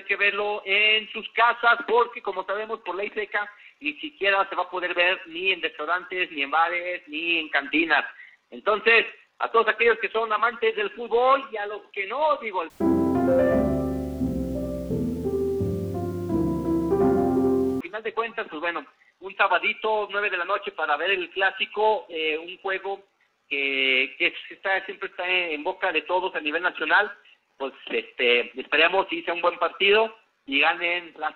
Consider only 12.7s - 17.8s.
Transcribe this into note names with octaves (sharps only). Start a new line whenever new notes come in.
F2 C3 G3 E4
F4
C5
D5
D2 D3 G3 C4 E5
C2 C3 F3 C4
D5
E2 C3 E3 A3 A4
G4
G2 F3 C4
F4
D2 C3 F3 A#3 D4 E4
E4
G4
F2 C3 G3 F4
F4
G4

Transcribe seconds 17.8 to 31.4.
final de cuentas, pues bueno, un sabadito, nueve de la noche, para ver el clásico, eh, un juego que, está, siempre está en, boca de todos a nivel nacional. Pues este, esperemos que sea un buen partido y ganen la